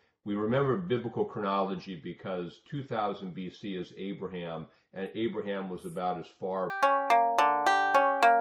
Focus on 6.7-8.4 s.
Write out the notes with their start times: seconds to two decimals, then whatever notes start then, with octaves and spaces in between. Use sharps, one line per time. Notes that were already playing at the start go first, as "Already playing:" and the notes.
Already playing: G4
6.83 C#4
7.10 A#3
7.38 D3
7.66 G4
7.94 C#4
8.23 A#3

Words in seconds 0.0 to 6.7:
we remember biblical chronology because 2000 BC is Abraham, and Abraham was about as far